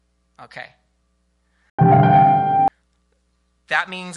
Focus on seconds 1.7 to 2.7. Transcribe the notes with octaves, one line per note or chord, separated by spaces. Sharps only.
D3 G3 G5
F5
G5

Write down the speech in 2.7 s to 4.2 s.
That means